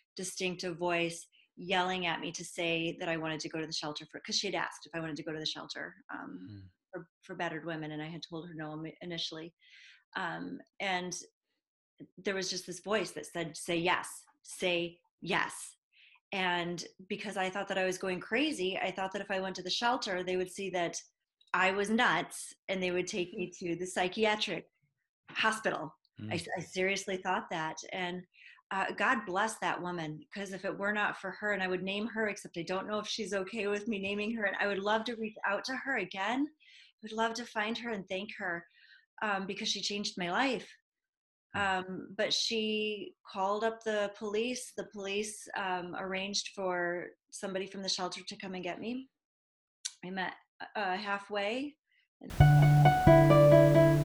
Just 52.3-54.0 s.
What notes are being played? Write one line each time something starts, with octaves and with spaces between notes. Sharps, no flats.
D3 F#5
F#5
F#5
D3 E4
D5
E4
E4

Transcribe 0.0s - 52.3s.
distinctive voice yelling at me to say that i wanted to go to the shelter for because she had asked if i wanted to go to the shelter um, mm. for, for battered women and i had told her no initially um, and there was just this voice that said say yes say yes and because i thought that i was going crazy i thought that if i went to the shelter they would see that I was nuts and they would take me to the psychiatric hospital. Mm. I, I, seriously thought that. And uh, God bless that woman because if it were not for her, and I would name her, except I don't know if she's okay with me naming her, and I would love to reach out to her again. I would love to find her and thank her um, because she changed my life. Mm. Um, but she called up the police. The police um, arranged for somebody from the shelter to come and get me. I met uh, halfway and